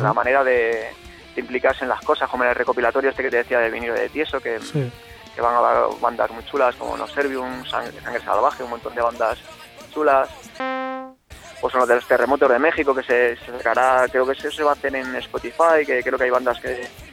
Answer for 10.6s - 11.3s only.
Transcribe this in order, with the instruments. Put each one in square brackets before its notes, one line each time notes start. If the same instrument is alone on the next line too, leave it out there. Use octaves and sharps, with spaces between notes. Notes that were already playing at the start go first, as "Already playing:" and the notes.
Already playing: [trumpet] C4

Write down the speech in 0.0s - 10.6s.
la manera de, de implicarse en las cosas, como en el recopilatorio este que te decía del vinilo de Tieso, que, Sí. que van a haber bandas muy chulas como No Servium, Sangre, Sangre Salvaje, un montón de bandas chulas.